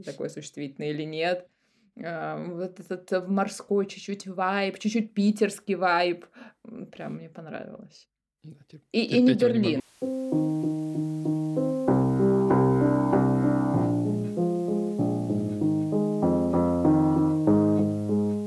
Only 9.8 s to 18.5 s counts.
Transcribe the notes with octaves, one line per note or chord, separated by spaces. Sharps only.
C4
D#3
D#3
D#3
D#3
C4
C2
G3
C2
D4
C2
D4
A#1
G#3
F3
G#3
A#1
G#2
D#3
G#3
F2
F2
D#3
D#3
G#2
G#2
G#3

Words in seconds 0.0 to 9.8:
такое существительное или нет, а, вот этот морской чуть-чуть вайб, чуть-чуть питерский вайб, прям мне понравилось. да, И, и не не Берлин.